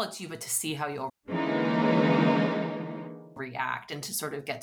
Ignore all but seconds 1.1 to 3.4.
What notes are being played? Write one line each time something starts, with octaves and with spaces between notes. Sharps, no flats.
D3 E3 G#3 A#3 C#4 D#4